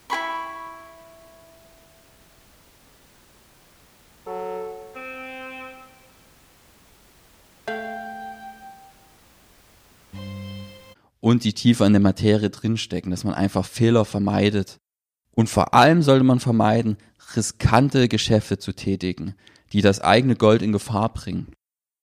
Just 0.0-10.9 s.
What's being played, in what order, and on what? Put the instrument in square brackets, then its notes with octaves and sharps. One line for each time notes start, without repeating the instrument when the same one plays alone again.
[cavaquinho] E4 G#4 B5 C#6
[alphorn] F#3 [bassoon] A4
[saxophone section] C4
[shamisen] A3 [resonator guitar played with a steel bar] F5 [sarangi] G5 [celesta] G6
[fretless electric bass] G2 [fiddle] C5 C6